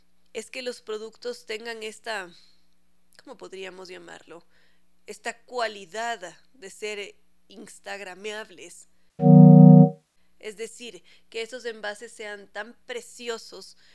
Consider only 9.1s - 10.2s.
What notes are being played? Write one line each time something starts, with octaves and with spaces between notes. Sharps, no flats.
D#3 F#3 B3